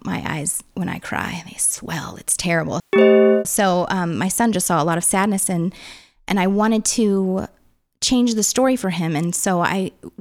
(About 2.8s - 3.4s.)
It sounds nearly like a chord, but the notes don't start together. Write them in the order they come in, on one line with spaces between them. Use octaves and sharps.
G4 A3 C5 D#5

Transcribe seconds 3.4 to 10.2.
So um, my son just saw a lot of sadness and and I wanted to change the story for him. And so I